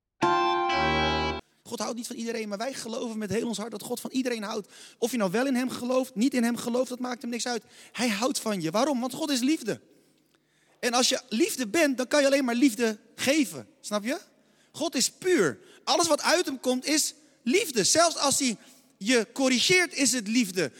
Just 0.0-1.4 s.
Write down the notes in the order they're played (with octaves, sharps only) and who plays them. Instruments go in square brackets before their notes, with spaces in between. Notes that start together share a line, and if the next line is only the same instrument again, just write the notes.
[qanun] F4 [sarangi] G5 [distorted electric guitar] A5
[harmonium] D#2 C#4 [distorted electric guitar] E4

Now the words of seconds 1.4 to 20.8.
God houdt niet van iedereen, maar wij geloven met heel ons hart dat God van iedereen houdt. Of je nou wel in hem gelooft, niet in hem gelooft, dat maakt hem niks uit. Hij houdt van je. Waarom? Want God is liefde. En als je liefde bent, dan kan je alleen maar liefde geven. Snap je? God is puur. Alles wat uit hem komt is liefde. Zelfs als hij je corrigeert, is het liefde.